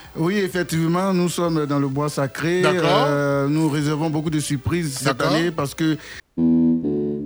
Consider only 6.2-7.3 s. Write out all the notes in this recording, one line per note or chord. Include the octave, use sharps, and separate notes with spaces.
E2
D2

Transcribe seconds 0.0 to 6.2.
Oui, effectivement, nous sommes dans le bois sacré. D'accord. Euh, nous réservons beaucoup de surprises cette année parce que